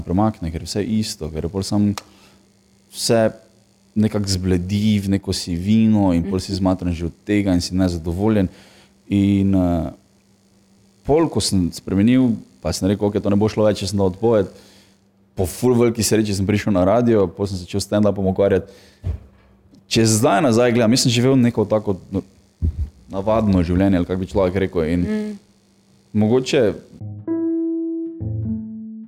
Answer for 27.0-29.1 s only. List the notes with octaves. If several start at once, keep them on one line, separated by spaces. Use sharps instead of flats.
G#2
E4
F2 A2
A3